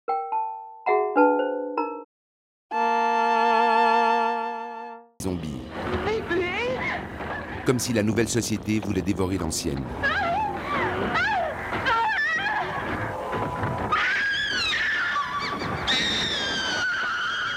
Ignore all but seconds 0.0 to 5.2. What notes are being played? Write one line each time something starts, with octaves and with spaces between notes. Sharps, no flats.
A#4 G5
A5
F#4 G#4 E5 F#5 A#5
D4 B4 A5
C5
D#4 A#4 A#5
A#3 A5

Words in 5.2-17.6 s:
zombie, bébé. Comme si la nouvelle société voulait dévorer l'ancienne.